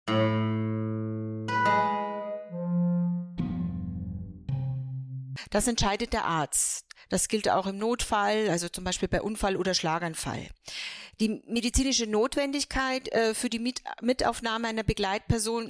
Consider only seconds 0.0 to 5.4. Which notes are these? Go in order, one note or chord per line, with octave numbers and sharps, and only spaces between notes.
A2
B4
G#3
F3
E1 G2 F3 B3
C3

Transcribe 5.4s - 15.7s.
das entscheidet der Arzt. Das gilt auch im Notfall, also zum Beispiel bei Unfall oder Schlaganfall. Die medizinische Notwendigkeit äh, für die Mit Mitaufnahme einer Begleitperson